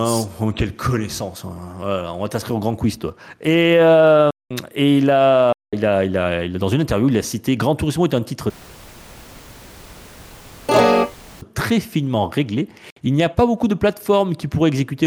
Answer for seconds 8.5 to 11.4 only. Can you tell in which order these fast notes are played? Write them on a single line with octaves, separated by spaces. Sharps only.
D4 G#4 G#3 F#3 A#3